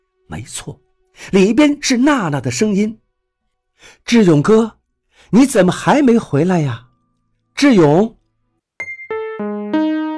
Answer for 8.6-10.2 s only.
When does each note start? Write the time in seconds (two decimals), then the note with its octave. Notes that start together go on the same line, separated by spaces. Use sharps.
8.80 C7
9.10 A4
9.39 G#3
9.73 D#4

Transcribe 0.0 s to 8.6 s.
没错，里边是娜娜的声音：“志勇哥，你怎么还没回来呀？”志勇，